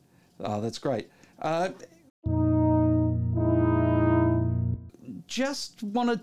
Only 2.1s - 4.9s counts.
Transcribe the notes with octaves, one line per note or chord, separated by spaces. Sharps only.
F2 A#2 D#4
G#3 D#4 E4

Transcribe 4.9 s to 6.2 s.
just wanted